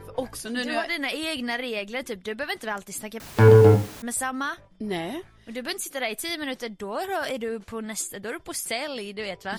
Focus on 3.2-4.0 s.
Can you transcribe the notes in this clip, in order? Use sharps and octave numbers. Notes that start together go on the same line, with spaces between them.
A2 A4
A2
G#2